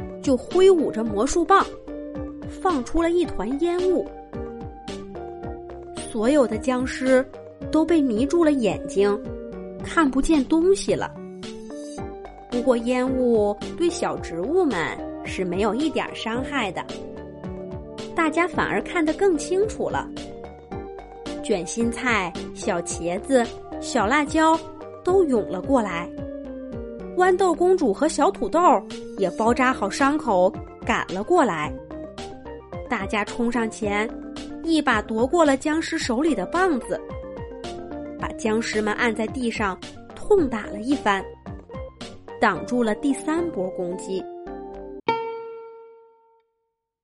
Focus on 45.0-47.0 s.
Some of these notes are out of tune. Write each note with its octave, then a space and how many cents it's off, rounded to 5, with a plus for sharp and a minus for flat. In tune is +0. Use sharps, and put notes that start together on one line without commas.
A#4 -40